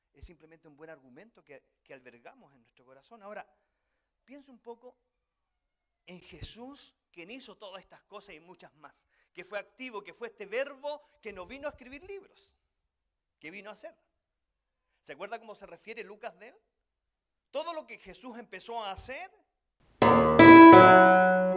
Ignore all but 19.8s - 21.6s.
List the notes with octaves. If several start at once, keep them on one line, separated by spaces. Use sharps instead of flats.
D#2
E4
F#3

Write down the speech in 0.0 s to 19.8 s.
es simplemente un buen argumento que, albergamos en nuestro corazón. Ahora, piensa un poco en Jesús, quien hizo todas estas cosas y muchas más, que fue activo, que fue este verbo que no vino a escribir libros, que vino a hacer. ¿Se acuerda cómo se refiere Lucas de él? Todo lo que Jesús empezó a hacer